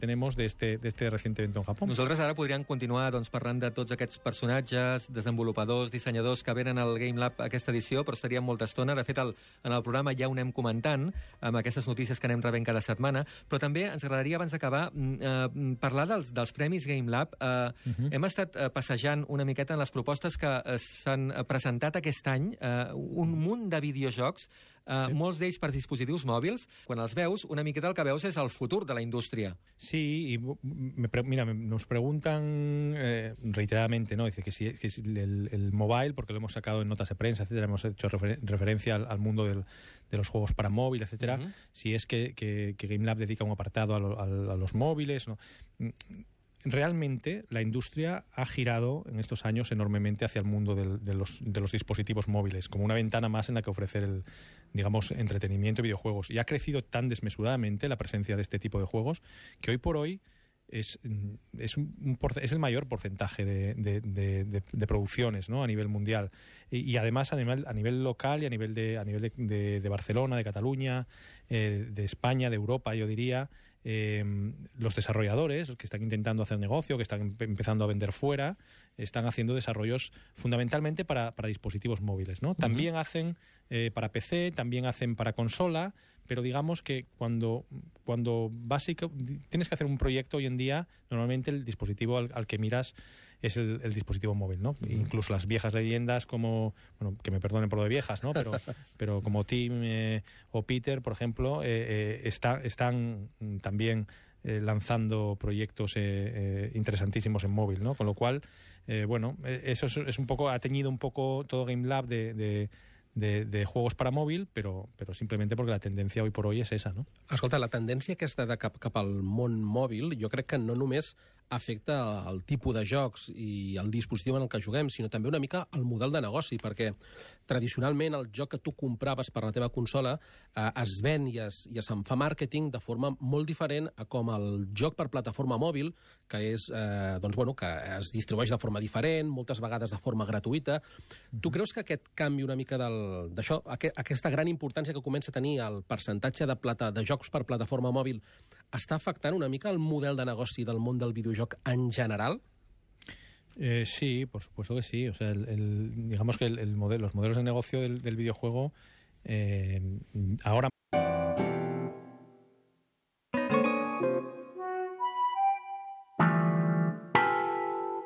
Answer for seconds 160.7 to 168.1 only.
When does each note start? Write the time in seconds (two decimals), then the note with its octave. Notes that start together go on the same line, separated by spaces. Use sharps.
160.93 F2 E3 C4 D5 F#5
161.37 B2 E3 C4 F4 G4 A4
163.34 B3 D#4 C#5
163.50 D3 G#3 A#3 A4 C5 C#6
163.64 D4 B4 G#5 C#6 D#6
164.00 C3 F4 C5
164.55 F#4
165.01 B5
165.36 G5
166.19 D3 E3 F3 G3 A3
167.15 F4 G4 A4 B4 G#5